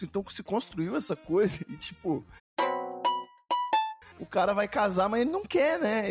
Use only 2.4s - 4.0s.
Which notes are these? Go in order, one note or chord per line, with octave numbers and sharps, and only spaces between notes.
B2 F#3 C4 B5
B5
B5
A5